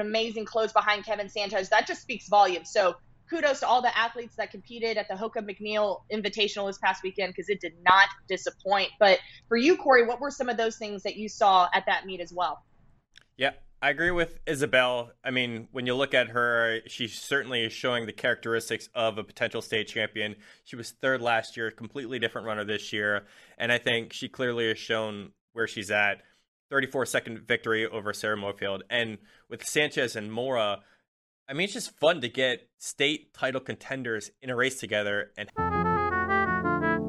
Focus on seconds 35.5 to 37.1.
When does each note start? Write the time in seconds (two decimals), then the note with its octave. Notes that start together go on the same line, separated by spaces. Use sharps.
35.57 F2 A4
35.71 F3 G#4
35.85 A4
35.93 F3 G#4
36.11 A3 F#4
36.29 A3 G4
36.46 F3 F#4
36.64 D3 F4
36.82 A3 E4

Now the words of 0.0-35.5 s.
amazing close behind Kevin Sanchez. That just speaks volumes. So kudos to all the athletes that competed at the Hoka McNeil Invitational this past weekend because it did not disappoint. But for you, Corey, what were some of those things that you saw at that meet as well? Yeah, I agree with Isabel. I mean, when you look at her, she certainly is showing the characteristics of a potential state champion. She was third last year, completely different runner this year, and I think she clearly has shown where she's at. 34 second victory over Sarah Moorfield. And with Sanchez and Mora, I mean, it's just fun to get state title contenders in a race together and